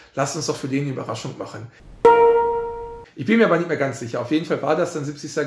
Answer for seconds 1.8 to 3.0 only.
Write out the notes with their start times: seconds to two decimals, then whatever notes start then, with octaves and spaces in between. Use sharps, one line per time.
2.05 A#4